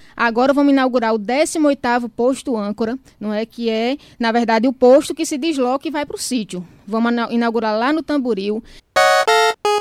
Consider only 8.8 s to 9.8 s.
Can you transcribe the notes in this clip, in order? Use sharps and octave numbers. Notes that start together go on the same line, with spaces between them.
C#5 D#5 F#5
A4 F5 A#6
G#4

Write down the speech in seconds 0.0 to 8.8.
Agora vamos inaugurar o 18º posto âncora, não é que é, na verdade, o posto que se desloca e vai para o sítio. Vamos inaugurar lá no Tamboril,